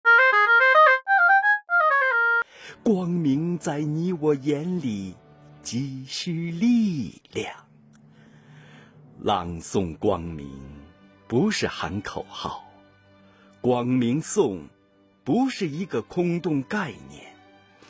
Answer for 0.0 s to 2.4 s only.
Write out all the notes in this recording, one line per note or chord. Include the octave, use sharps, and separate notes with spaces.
A#4
C5
G#4
A#4
C5
D#5
C5
G5
F5
G5
G#5
F5
D#5
C#5
C5
A#4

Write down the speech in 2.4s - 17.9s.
光明在你我眼里积蓄力量。朗诵光明不是喊口号，光明颂不是一个空洞概念。